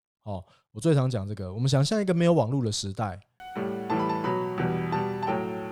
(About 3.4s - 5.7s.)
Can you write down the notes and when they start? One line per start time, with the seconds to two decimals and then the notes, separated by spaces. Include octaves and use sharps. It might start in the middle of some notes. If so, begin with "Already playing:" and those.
Already playing: F#5
3.56 A2 G3
3.90 A2 E3 G3 A5
3.99 B5
4.09 A5
4.24 B2 F#3 B5
4.58 E2 B2 G3
4.92 B2 G3 A5
5.23 A5
5.27 A2 F#3 G5